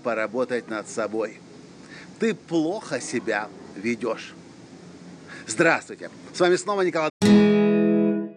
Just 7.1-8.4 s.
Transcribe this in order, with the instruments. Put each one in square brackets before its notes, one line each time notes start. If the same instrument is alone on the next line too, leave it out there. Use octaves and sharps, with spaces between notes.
[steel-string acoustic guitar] E3 G#3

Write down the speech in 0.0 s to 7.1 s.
поработать над собой. Ты плохо себя ведешь». Здравствуйте! С вами снова Николай